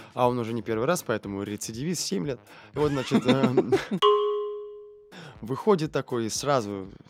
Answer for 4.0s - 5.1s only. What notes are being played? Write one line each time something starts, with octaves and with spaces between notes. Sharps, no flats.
G#4 C6 C#6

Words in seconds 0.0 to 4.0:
а он уже не первый раз, поэтому рецидивист 7 лет. И вот, значит, э,